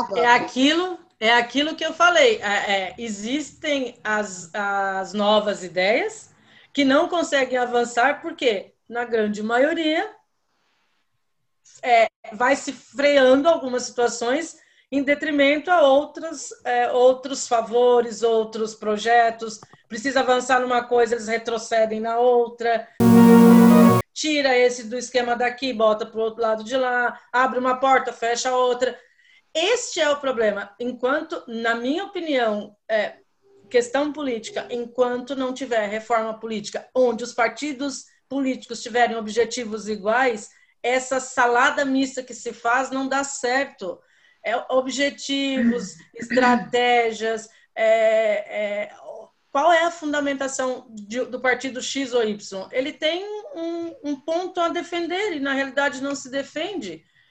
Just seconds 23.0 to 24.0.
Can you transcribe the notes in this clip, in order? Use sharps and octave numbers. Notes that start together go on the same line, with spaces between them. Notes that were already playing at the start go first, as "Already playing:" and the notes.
Already playing: A#2 F#3 A#3
A#4
B4
D#5
C#5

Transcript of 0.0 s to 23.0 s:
é aquilo, é aquilo que eu falei. É, é, existem as, as novas ideias que não conseguem avançar porque, na grande maioria, é, vai se freando algumas situações em detrimento a outras, é, outros favores, outros projetos. Precisa avançar numa coisa, eles retrocedem na outra.